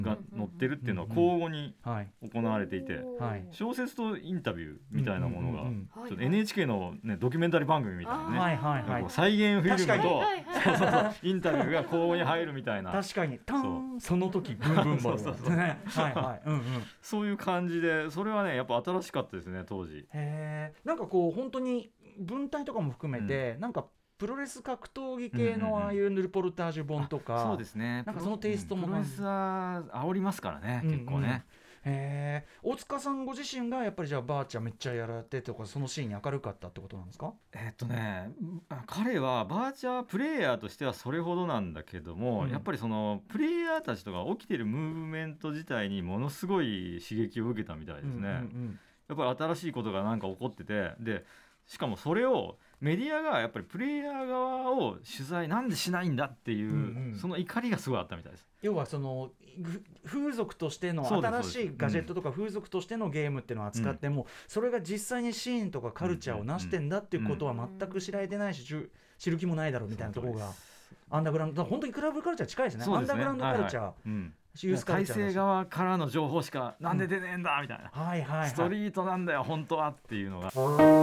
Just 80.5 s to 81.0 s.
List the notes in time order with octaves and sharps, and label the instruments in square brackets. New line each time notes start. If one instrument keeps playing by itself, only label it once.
[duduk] C3
D3
[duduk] D#3 [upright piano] D#4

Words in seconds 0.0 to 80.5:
ーが載ってるっていうのはうん交互にはい。行われていて、はい。小説とインタビューみたいなものが、ちょっと NHK の、ね、ドキュメンタリー番組みたいなね、はいはいはい。なんかこう再現フィルム確かとはいはいそうそうそうインタビューが交互に入るみたいな。確かに。ターンその時ブンブンそうそうそう。ね。はいはい。うんうん。そういう感じでそれはねやっぱ新しかったですね当時。へえなんかこう本当に文体とかも含めて、なんかプロレス格闘技系のああいうルポルタージュ本とか、そうですね。なんかそのテイストもプロレスは煽りますからね、結構ね。へえ。大塚さんご自身がやっぱりじゃあバーチャめっちゃやられてとかそのシーンに明るかったってことなんですか？えっとねあ彼はバーチャープレイヤーとしてはそれほどなんだけども、うん。やっぱりそのプレイヤーたちとか起きてるムーブメント自体にものすごい刺激を受けたみたいですね、やっぱり新しいことがなんか起こっててでしかもそれをメディアがやっぱりプレイヤー側を取材なんでしないんだっていう、うんうんその怒りがすごいあったみたいです。要はそのふ風俗としての新しいガジェットとか風俗としてのゲームっていうのを扱っても、それが実際にシーンとかカルチャーを成してんだっていうことは全く知られてないし、知る気もないだろうみたいなところがアンダーグラウンド本当にクラブカルチャー近いですね。アンダーグラウンドカルチャー、ユース体制側からの情報しかなんで出ねえんだみたいな、はいはいはい。ストリートなんだよ本当はっていうのが。